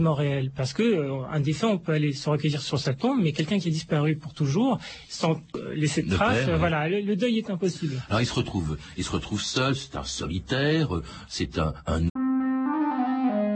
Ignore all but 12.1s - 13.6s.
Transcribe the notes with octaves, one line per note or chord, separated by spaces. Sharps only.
C4
C4
D4
D#4
D4
C4
B3
C4
B3
G#3